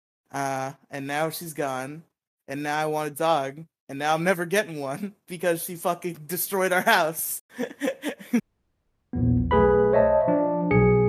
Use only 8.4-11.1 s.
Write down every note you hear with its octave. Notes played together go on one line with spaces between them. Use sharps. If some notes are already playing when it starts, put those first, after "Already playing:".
A#1 E2 B3
B1 A3 G#4 B4 B5
C5 C#5 D#5 E5 A5
F3 D4
B1 G#4 C#7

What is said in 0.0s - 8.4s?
Uh, and now she's gone, and now I want a dog, and now I'm never getting one because she fucking destroyed our house.